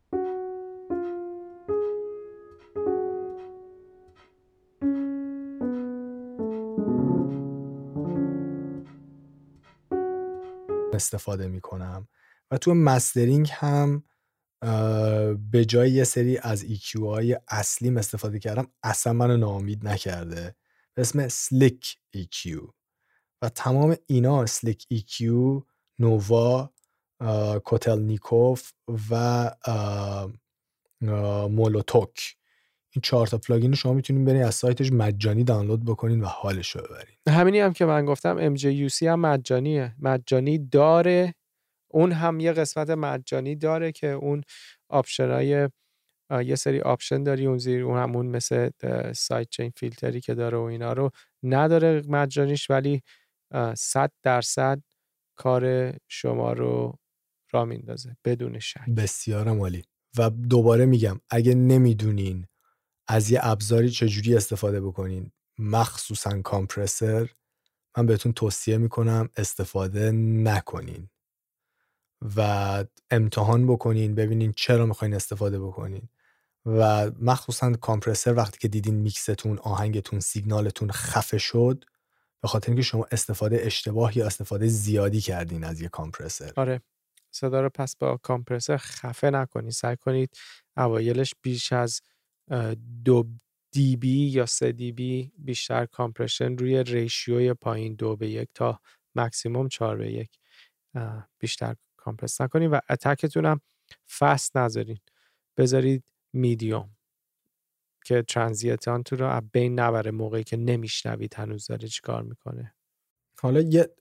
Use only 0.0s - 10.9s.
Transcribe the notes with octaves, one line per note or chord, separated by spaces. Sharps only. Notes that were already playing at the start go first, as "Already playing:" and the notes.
F#4
F4
G#4
G#4
F#4
C#4
B3
A3
G#3
B2
C#3
F3
C#3
D3
F3
C#4
F#4
G#4